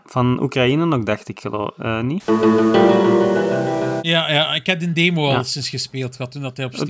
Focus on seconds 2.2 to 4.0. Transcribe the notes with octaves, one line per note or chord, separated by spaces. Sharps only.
A2
A2
A2
A#2 G3
F#3
A#2
F#3
E3
C3
G3
C3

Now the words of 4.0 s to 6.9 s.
Ja, ja, ik heb de demo al eens gespeeld gehad toen dat hij op Steam